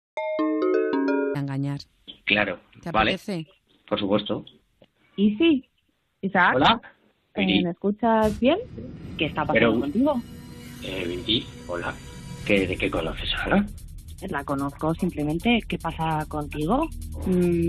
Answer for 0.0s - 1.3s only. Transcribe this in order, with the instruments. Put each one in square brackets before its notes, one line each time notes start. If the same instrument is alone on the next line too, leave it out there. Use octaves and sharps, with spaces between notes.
[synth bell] D#5
D#4
F#4
A4
C#4
G#4